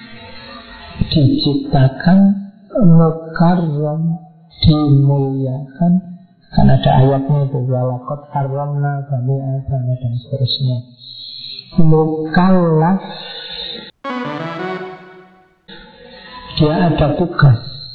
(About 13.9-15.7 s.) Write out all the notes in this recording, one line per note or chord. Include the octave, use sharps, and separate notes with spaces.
C#4
B3
D3
E3
F#3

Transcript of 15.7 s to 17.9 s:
Dia ada tugas